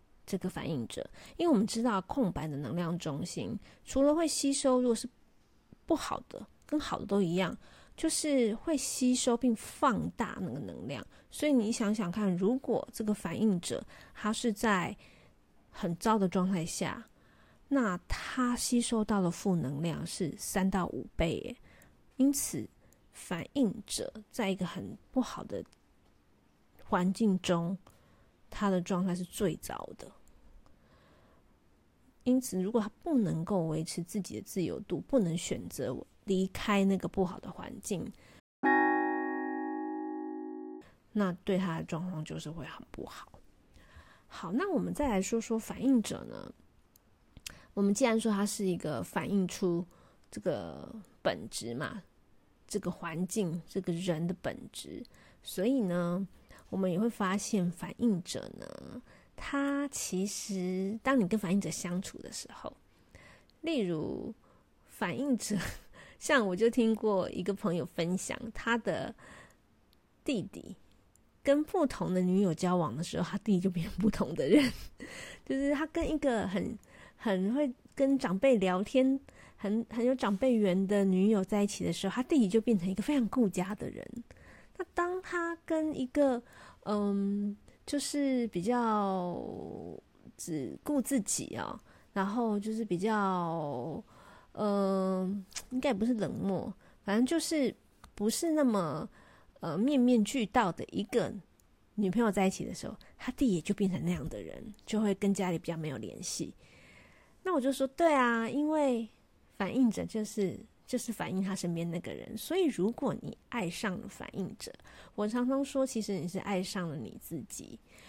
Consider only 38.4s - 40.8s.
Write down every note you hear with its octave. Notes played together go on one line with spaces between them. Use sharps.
C4 D#4 F#4 G#5 G#6 A#6